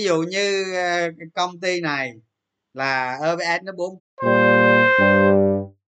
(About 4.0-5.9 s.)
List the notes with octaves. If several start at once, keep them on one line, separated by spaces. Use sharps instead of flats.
A#2 G3 C5
G2 G3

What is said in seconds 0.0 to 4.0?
dụ như ờ, công ty này là OBS nó bốn